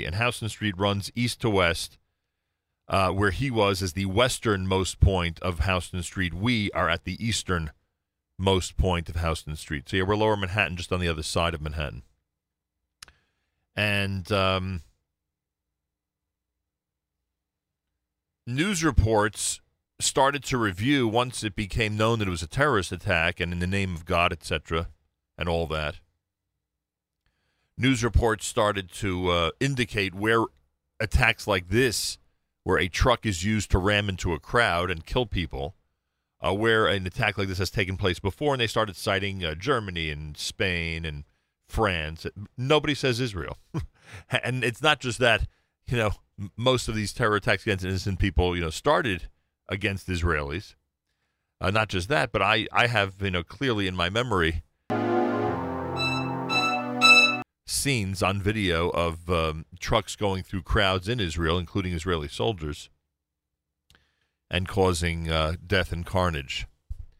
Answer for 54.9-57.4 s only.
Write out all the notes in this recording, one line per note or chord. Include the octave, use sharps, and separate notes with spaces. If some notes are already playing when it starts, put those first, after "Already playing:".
Already playing: A2 G#3 B3 D4 F4
F2 C3 E3
E6
B2 B3 D4 E6
E6